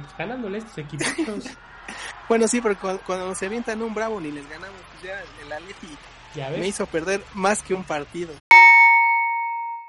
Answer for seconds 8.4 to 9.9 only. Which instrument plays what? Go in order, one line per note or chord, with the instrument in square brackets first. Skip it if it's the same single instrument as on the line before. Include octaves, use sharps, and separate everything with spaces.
[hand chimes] A#5 C#7